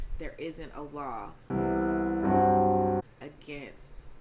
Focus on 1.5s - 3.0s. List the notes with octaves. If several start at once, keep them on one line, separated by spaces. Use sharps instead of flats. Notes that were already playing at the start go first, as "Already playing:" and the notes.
Already playing: C2 C3 E3 B3 E4
G2 F#3 C4 F#4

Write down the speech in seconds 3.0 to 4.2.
against